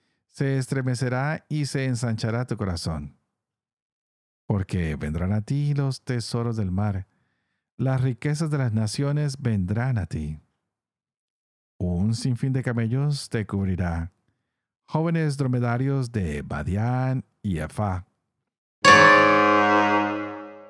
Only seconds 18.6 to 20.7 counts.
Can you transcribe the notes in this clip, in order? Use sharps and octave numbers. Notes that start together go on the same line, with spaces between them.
G#2 C#5 D5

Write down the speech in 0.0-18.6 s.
se estremecerá y se ensanchará tu corazón. Porque vendrán a ti los tesoros del mar, las riquezas de las naciones vendrán a ti. Un sinfín de camellos te cubrirá, jóvenes dromedarios de Badián y Afá.